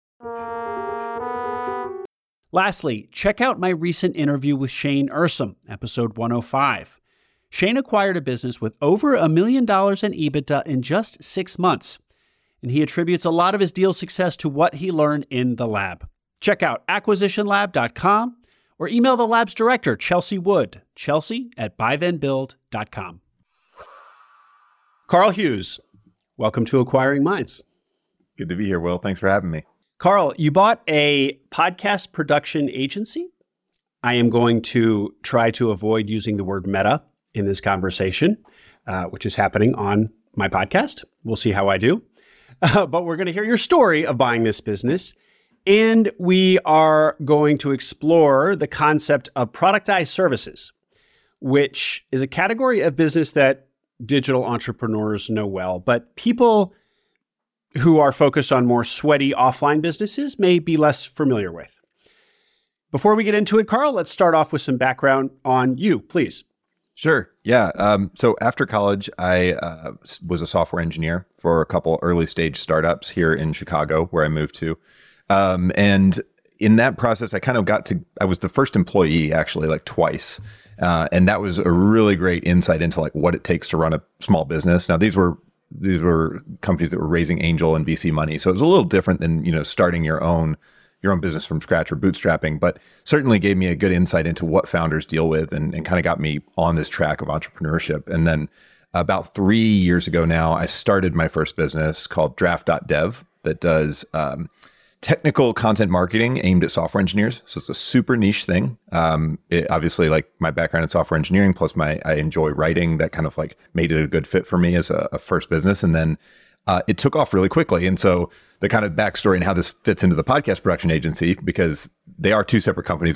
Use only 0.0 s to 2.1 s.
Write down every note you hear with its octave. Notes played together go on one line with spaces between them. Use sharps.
A#3 A#4
A4
A#4
A4
G#4
G4
G#4
A#4
B3 A4
A#4
G#4
A4
G4
F#4